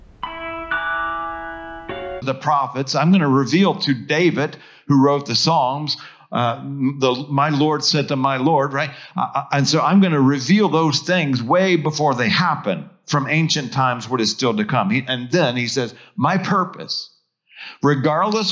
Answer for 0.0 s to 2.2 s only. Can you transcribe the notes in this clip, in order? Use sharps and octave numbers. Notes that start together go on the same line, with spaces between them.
E4 B5
E4 G#5 A#5 D6 F#6
F#4 C#5 F5